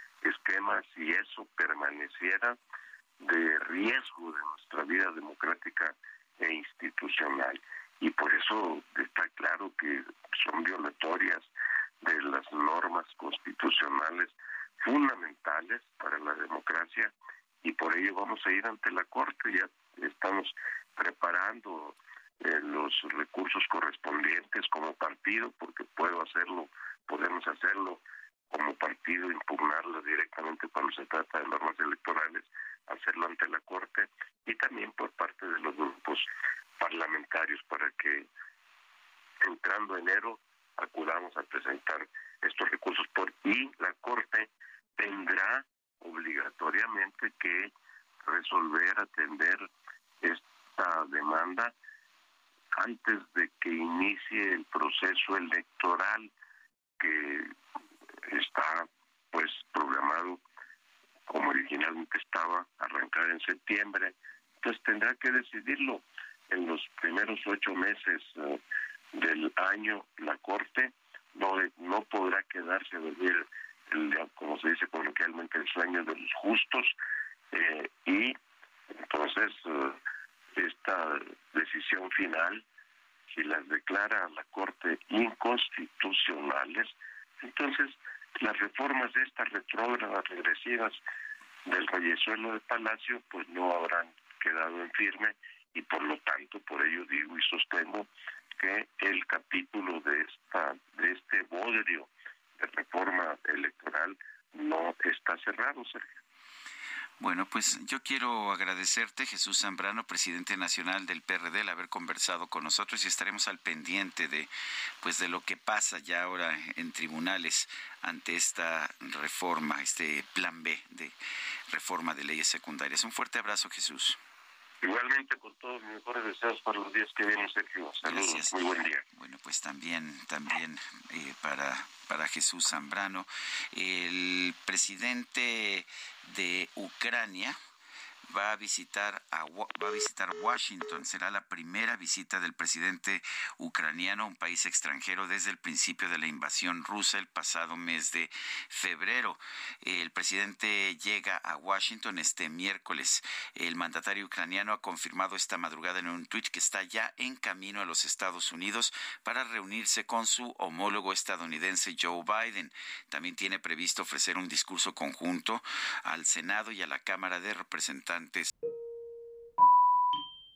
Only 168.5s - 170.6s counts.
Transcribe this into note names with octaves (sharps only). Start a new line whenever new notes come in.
A#4
B5
G7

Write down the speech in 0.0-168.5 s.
esquema, si eso permaneciera, de riesgo de nuestra vida democrática e institucional. Y por eso está claro que son violatorias de las normas constitucionales fundamentales para la democracia y por ello vamos a ir ante la Corte. Ya estamos preparando eh, los recursos correspondientes como partido, porque puedo hacerlo, podemos hacerlo como partido, impugnarlo directamente cuando se trata de normas electorales, hacerlo ante la Corte y también por parte de los grupos parlamentarios para que entrando enero acudamos a presentar estos recursos por y la Corte tendrá obligatoriamente que resolver, atender esta demanda antes de que inicie el proceso electoral que está pues programado como originalmente estaba arrancar en septiembre. Entonces tendrá que decidirlo en los primeros ocho meses eh, del año la corte. No no podrá quedarse a vivir el, como se dice coloquialmente el sueño de los justos. Eh, y entonces eh, esta decisión final, si las declara la Corte inconstitucionales, entonces las reformas de estas retrógradas regresivas del reyesuelo de Palacio pues no habrán quedado en firme y por lo tanto por ello digo y sostengo que el capítulo de esta de este bodrio de reforma electoral no está cerrado, Sergio. Bueno, pues yo quiero agradecerte, Jesús Zambrano, presidente nacional del PRD, el haber conversado con nosotros y estaremos al pendiente de, pues, de lo que pasa ya ahora en tribunales ante esta reforma, este plan B de reforma de leyes secundarias. Un fuerte abrazo, Jesús. Igualmente con todos mis mejores deseos para los días que vienen, Sergio. Saludos, muy buen día. Bueno, pues también, también eh, para para Jesús Zambrano. El presidente de Ucrania, va a visitar a, va a visitar Washington. Será la primera visita del presidente ucraniano a un país extranjero desde el principio de la invasión rusa el pasado mes de febrero. El presidente llega a Washington este miércoles. El mandatario ucraniano ha confirmado esta madrugada en un tweet que está ya en camino a los Estados Unidos para reunirse con su homólogo estadounidense Joe Biden. También tiene previsto ofrecer un discurso conjunto al Senado y a la Cámara de Representantes